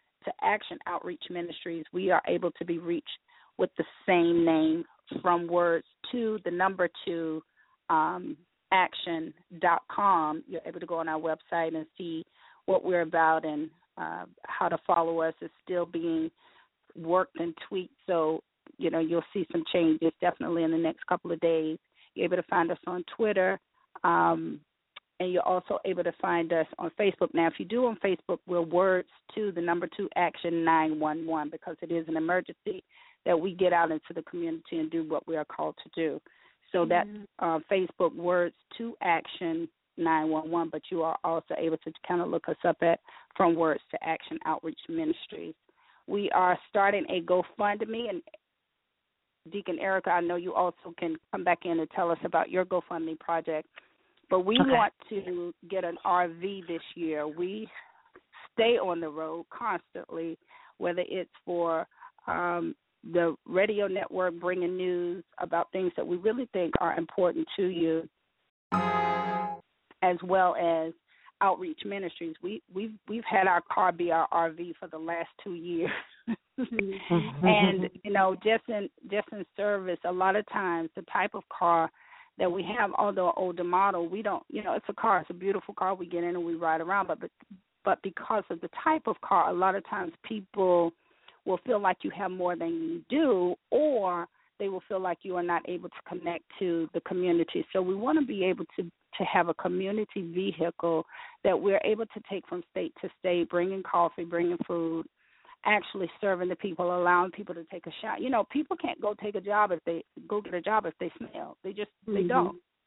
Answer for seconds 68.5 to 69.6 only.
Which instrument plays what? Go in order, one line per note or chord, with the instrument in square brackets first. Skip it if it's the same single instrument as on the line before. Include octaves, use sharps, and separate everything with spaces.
[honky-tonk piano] F#2 D#6 [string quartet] F3 G4 G#4 [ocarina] G#5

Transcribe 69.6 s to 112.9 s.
as well as outreach ministries. We we've we've had our car be our RV for the last two years. and you know just in just in service a lot of times the type of car that we have although older model we don't you know it's a car it's a beautiful car we get in and we ride around but but because of the type of car a lot of times people will feel like you have more than you do or they will feel like you are not able to connect to the community. So we want to be able to to have a community vehicle that we're able to take from state to state bringing coffee bringing food actually serving the people, allowing people to take a shot. You know, people can't go take a job if they go get a job if they smell. They just they Mhm. don't.